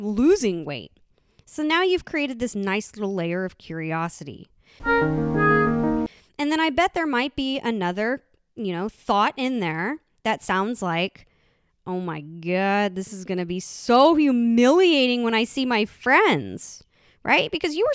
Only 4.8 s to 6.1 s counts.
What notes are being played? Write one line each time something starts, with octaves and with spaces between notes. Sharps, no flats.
C#4 A#4
D#3
A#3
D#3 G#4
A#3
A#3
D#4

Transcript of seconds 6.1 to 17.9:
And then I bet there might be another, you know, thought in there that sounds like, oh my God, this is going to be so humiliating when I see my friends, right? Because you were